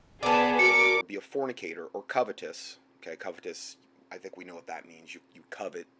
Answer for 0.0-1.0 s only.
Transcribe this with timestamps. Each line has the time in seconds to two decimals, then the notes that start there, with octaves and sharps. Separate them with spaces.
0.23 B3 G#4 D5 A5
0.59 F#4 A#4 D6 C#7